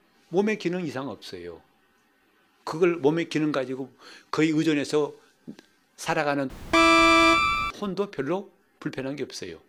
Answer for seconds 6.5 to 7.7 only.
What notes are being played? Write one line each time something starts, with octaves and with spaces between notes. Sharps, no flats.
E4 D6 E6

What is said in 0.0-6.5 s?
몸의 기능 이상 없어요. 그걸 몸의 기능 가지고 거의 의존해서 살아가는